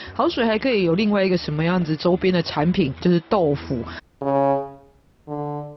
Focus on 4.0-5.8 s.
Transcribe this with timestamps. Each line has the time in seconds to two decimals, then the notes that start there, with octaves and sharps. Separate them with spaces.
4.21 C#3
5.28 D3